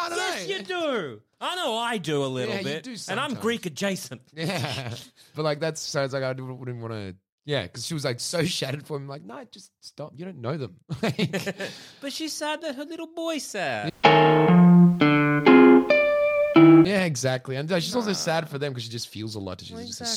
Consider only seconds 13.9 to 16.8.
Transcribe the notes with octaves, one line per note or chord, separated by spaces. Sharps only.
D#3 A4 A#4 C#5 E5 G#5
F3
D3
C4 F4 G#4
D5
D#3 E4